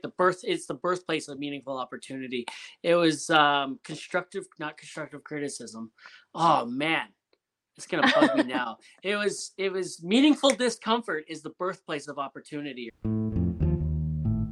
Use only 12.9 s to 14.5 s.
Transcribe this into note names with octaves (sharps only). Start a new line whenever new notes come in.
A2
F2 A2
D#2 E3 F3
D#2
G#1 A2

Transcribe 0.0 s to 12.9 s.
the birth it's the birthplace of meaningful opportunity. It was um constructive not constructive criticism. Oh man it's gonna bug me now. It was it was meaningful discomfort is the birthplace of opportunity